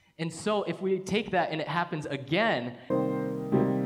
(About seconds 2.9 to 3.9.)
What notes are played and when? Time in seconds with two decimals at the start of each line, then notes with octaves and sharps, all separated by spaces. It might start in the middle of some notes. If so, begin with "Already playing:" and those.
Already playing: C3 D#3 G3 A#3 C5
3.52 C3 D#3 G3 A#3